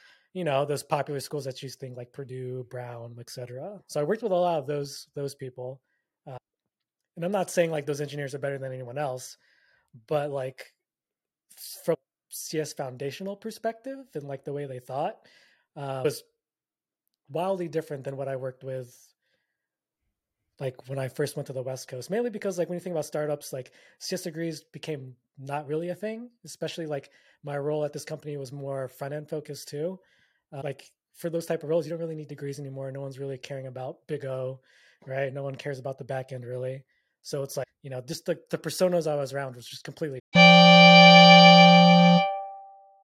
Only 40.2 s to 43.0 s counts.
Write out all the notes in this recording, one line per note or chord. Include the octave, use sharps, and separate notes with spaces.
F3 D5 G5